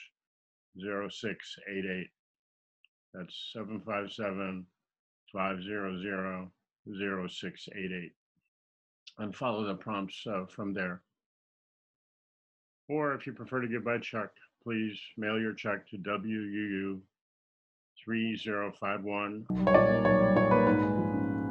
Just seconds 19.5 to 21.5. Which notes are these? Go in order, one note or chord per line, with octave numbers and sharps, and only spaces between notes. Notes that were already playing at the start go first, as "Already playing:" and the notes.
Already playing: B1
G3
C#5
A#2 D5
A#3
B1 C#5
G3
A#2 C#5
A#3 B4
G#2 B4
G#3
F3
C#4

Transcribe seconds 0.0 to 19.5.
0688. That's 757 500 0688. And follow the prompts uh, from there. Or if you prefer to give by check, please mail your check to WUU 3051